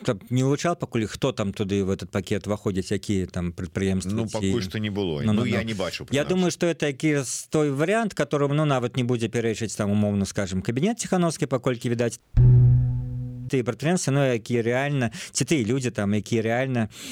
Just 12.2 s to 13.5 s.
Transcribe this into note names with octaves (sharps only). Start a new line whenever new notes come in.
B2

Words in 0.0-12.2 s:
не вылучал пакуль хто там туды в этот пакет выходзяць якія там прадпрыемства ну, пакуль что не было ну, ну, ну, я не бачу я думаю что это які той вариант которым ну нават не будзе пярэчыць там умоўно скажем кабінет ціхановскі паколькі відаць